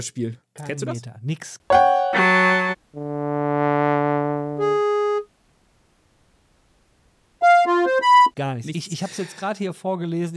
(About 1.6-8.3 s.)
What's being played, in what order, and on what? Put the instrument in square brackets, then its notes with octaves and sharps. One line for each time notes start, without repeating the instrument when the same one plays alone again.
[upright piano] C#5 F#5 G5
[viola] F#3 A5
[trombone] D3
[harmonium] G#4
[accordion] F5
F4
C5
B5